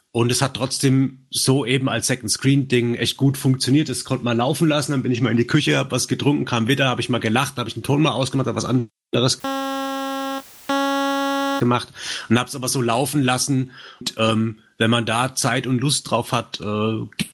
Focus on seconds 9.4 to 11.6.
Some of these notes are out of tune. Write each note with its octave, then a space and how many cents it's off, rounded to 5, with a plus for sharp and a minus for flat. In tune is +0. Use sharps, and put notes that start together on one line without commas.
C#4 -40
C#4 -5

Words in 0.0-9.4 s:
und es hat trotzdem so eben als Second Screen Ding echt gut funktioniert. Es konnte mal laufen lassen, dann bin ich mal in die Küche, hab was getrunken, kam wieder, habe ich mal gelacht, habe ich den Ton mal ausgemacht, habe was anderes